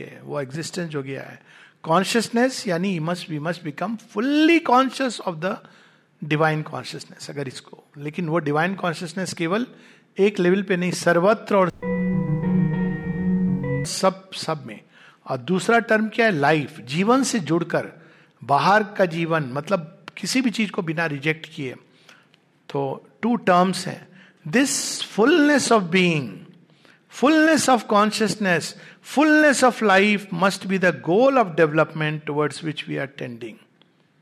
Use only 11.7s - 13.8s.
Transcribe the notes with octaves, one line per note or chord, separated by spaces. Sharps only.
F#3 B4
F#3
D#3
D#3
F#3 A#4
D#3
F#3 A#4
D#3
F2
F#3
F2
C#3
B4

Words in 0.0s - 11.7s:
है, वो एग्जिस्टेंस हो गया है। कॉन्शियसनेस यानी must we must become fully conscious of the divine consciousness अगर इसको। लेकिन वो डिवाइन कॉन्शियसनेस केवल एक लेवल पे नहीं, सर्वत्र और